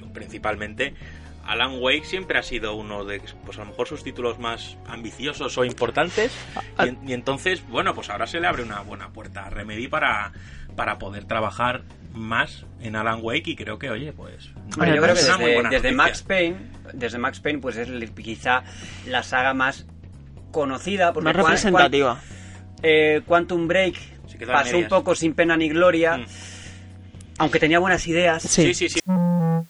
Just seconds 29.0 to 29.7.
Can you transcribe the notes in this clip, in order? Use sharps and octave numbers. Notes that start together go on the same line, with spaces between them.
F#3
F3
E3